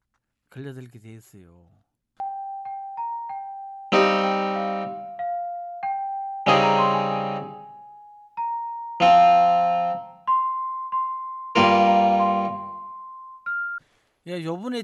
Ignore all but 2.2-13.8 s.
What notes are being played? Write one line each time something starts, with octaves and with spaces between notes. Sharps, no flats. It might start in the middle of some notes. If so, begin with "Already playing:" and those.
Already playing: G5
G5
A#5
G5
G3 C4 D#4 G4 F5
G5
F5
F5
G5
C#3 G3 C4 D#4 G#4 G#5
A#5
C6
G#5
G#5
A#5
F3 C4 F4
C6
C6
G2 G3 A#3 F4 A#4 C6
A#5
C6
F6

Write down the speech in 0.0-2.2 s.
걸려들게 돼 있어요.